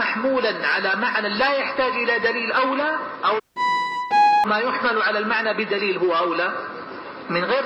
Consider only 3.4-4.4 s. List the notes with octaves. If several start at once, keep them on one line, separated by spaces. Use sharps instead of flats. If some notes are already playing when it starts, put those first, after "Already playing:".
B5
G#5